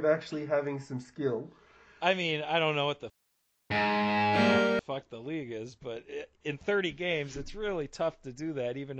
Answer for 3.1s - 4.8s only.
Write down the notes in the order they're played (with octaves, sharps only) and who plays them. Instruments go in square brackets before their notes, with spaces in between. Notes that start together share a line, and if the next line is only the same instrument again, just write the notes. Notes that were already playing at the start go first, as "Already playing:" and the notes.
[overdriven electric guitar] G#2
[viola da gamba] G3 A#3 A#4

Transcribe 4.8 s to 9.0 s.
fuck the league is, but in 30 games, it's really tough to do that, even